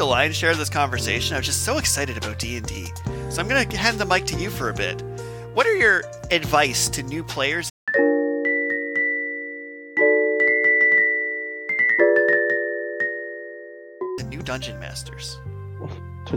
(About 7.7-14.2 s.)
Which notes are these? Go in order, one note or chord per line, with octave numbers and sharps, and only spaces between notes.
A6
D4 F4 A#4 C#5 A#6
B6
A#6
B6
D#4 F#4 A4 D5 B6
B6
C7
B6
B6
B6
A#6
C7
B6
A#6
F4 G#4 B4 D5 A6
A6
A#6
A6
A#6
A#6
F#4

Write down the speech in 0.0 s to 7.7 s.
the lion's share of this conversation. I was just so excited about D and D, so I'm gonna hand the mic to you for a bit. What are your advice to new players